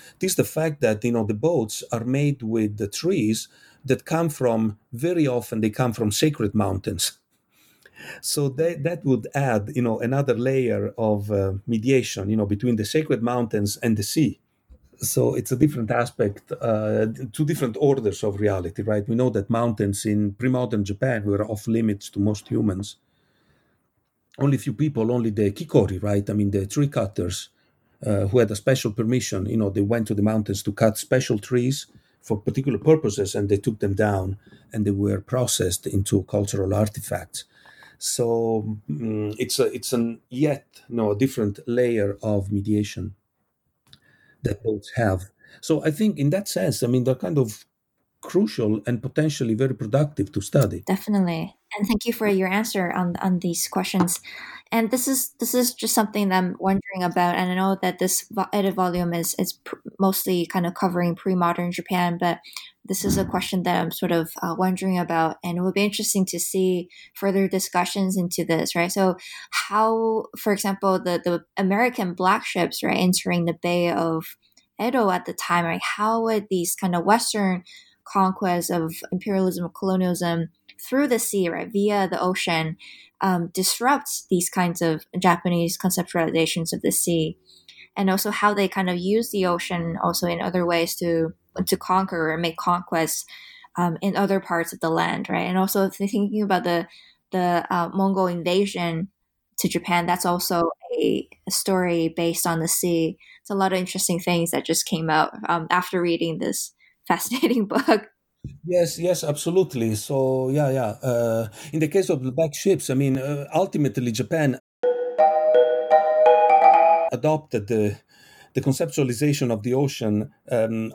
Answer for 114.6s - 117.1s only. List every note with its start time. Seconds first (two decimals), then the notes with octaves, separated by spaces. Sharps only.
114.83 B4
115.19 D#5 G5
115.55 B4
115.91 D#5 G5
116.26 B4 G#5
116.50 G5
116.62 E5 G5
116.74 G#5